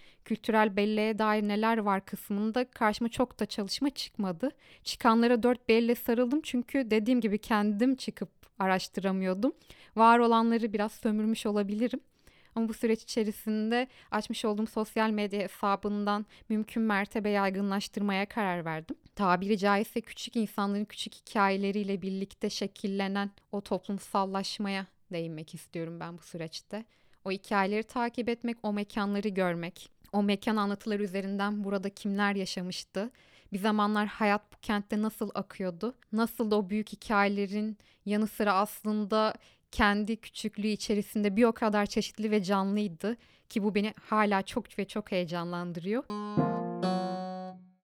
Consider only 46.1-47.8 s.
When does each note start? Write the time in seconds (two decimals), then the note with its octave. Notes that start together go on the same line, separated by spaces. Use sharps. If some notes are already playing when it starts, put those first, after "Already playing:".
Already playing: G#3
46.37 F3 A#3 F4
46.83 F#3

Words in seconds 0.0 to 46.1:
kültürel belleğe dair neler var kısmında karşıma çok da çalışma çıkmadı. Çıkanlara dört belle sarıldım çünkü dediğim gibi kendim çıkıp araştıramıyordum. Var olanları biraz sömürmüş olabilirim. Ama bu süreç içerisinde açmış olduğum sosyal medya hesabından mümkün mertebe yaygınlaştırmaya karar verdim. Tabiri caizse küçük insanların küçük hikayeleriyle birlikte şekillenen o toplumsallaşmaya değinmek istiyorum ben bu süreçte. O hikayeleri takip etmek, o mekanları görmek, o mekan anlatıları üzerinden burada kimler yaşamıştı, bir zamanlar hayat bu kentte nasıl akıyordu, nasıl da o büyük hikayelerin yanı sıra aslında kendi küçüklüğü içerisinde bir o kadar çeşitli ve canlıydı ki bu beni hala çok ve çok heyecanlandırıyor.